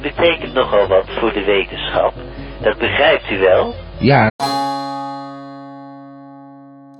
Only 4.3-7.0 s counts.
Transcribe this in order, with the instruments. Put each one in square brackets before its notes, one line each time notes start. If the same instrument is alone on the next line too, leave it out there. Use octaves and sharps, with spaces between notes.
[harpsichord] C#3 G#4